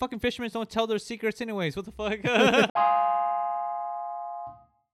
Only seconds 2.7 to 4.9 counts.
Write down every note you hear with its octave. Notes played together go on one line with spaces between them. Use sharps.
F5 G#5 C6 D#6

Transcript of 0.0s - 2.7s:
Fucking fishermen don't tell their secrets anyways. What the fuck?